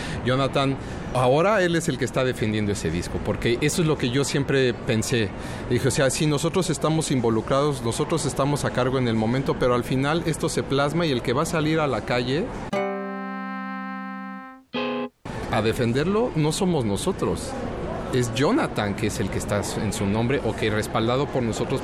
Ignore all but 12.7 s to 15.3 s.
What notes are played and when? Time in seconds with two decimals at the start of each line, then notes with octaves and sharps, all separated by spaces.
12.73 G3 C4 F#5
14.74 B3 G#4 C5